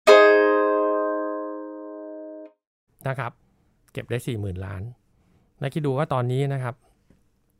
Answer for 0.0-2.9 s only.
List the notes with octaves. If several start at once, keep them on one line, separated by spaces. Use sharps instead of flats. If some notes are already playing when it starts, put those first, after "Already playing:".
D#4 G#4 C5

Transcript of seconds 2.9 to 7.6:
นะครับเก็บได้สี่หมื่นล้านแล้วคิดดูว่าตอนนี้นะครับ